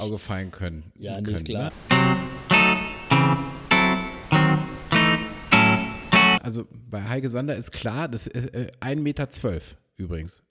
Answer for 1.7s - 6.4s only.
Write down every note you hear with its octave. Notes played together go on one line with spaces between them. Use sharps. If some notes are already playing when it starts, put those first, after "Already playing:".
C3 F#3 C4
F#3 A3 D#4 A4
C#3 E3 C4
F#3 C4 E4 A4
D#3 F#3 C4
E3 A3 D#4
A2 F#3 C#4 E4 A4
F#3 A3 C#4 F#4